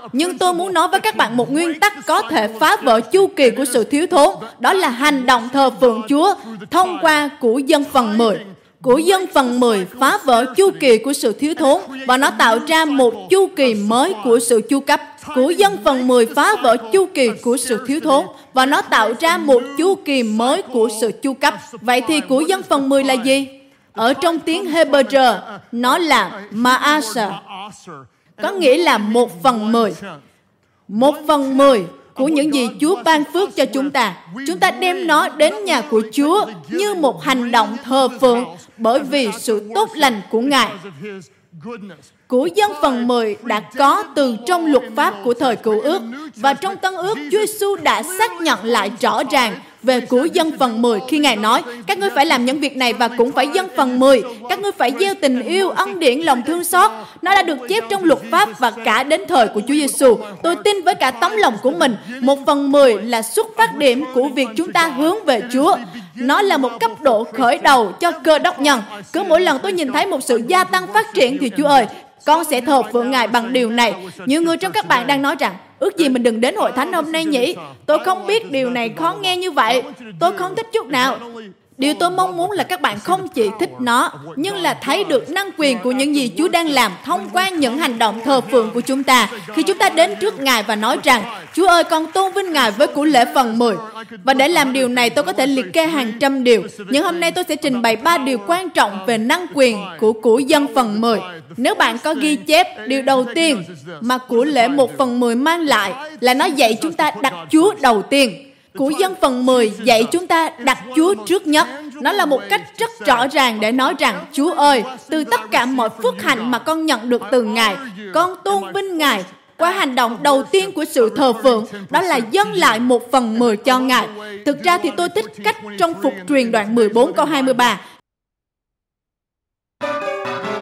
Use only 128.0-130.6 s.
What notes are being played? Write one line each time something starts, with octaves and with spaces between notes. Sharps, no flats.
A#2 C#4 D5
G4 C#5
A#2
G2 B2 G#3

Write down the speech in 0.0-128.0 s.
Nhưng tôi muốn nói với các bạn một nguyên tắc có thể phá vỡ chu kỳ của sự thiếu thốn. Đó là hành động thờ phượng Chúa thông qua của dân phần 10 của dân phần 10 phá vỡ chu kỳ của sự thiếu thốn và nó tạo ra một chu kỳ mới của sự chu cấp. Của dân phần 10 phá vỡ chu kỳ của sự thiếu thốn và nó tạo ra một chu kỳ mới của sự chu cấp. Vậy thì của dân phần 10 là gì? Ở trong tiếng Hebrew, nó là Maasa, có nghĩa là một phần mười. Một phần mười của những gì Chúa ban phước cho chúng ta. Chúng ta đem nó đến nhà của Chúa như một hành động thờ phượng bởi vì sự tốt lành của Ngài. Của dân phần 10 đã có từ trong luật pháp của thời cựu ước và trong tân ước Chúa Giêsu đã xác nhận lại rõ ràng về của dân phần 10 khi Ngài nói, các ngươi phải làm những việc này và cũng phải dân phần 10. Các ngươi phải gieo tình yêu, ân điển, lòng thương xót. Nó đã được chép trong luật pháp và cả đến thời của Chúa Giêsu. Tôi tin với cả tấm lòng của mình, một phần 10 là xuất phát điểm của việc chúng ta hướng về Chúa. Nó là một cấp độ khởi đầu cho cơ đốc nhân. Cứ mỗi lần tôi nhìn thấy một sự gia tăng phát triển thì Chúa ơi, con sẽ thờ phượng Ngài bằng điều này. Nhiều người trong các bạn đang nói rằng, ước gì mình đừng đến hội thánh hôm nay nhỉ? Tôi không biết điều này khó nghe như vậy. Tôi không thích chút nào. Điều tôi mong muốn là các bạn không chỉ thích nó, nhưng là thấy được năng quyền của những gì Chúa đang làm thông qua những hành động thờ phượng của chúng ta. Khi chúng ta đến trước Ngài và nói rằng, Chúa ơi, con tôn vinh Ngài với củ lễ phần 10. Và để làm điều này, tôi có thể liệt kê hàng trăm điều. Nhưng hôm nay tôi sẽ trình bày ba điều quan trọng về năng quyền của củ dân phần 10. Nếu bạn có ghi chép, điều đầu tiên mà của lễ một phần 10 mang lại là nó dạy chúng ta đặt Chúa đầu tiên của dân phần 10 dạy chúng ta đặt Chúa trước nhất. Nó là một cách rất rõ ràng để nói rằng, Chúa ơi, từ tất cả mọi phước hạnh mà con nhận được từ Ngài, con tôn vinh Ngài qua hành động đầu tiên của sự thờ phượng, đó là dâng lại một phần mười cho Ngài. Thực ra thì tôi thích cách trong phục truyền đoạn 14 câu 23.